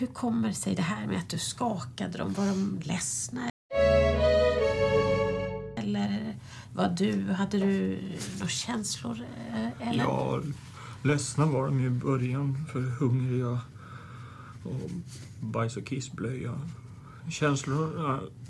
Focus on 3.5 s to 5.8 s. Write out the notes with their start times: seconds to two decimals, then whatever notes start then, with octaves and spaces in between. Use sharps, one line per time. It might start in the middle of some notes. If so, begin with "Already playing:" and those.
3.74 D#2 C#3 G#3 C#5 E5
4.18 B4 D#5
4.61 G#1 F#2 C#3 A4 C#5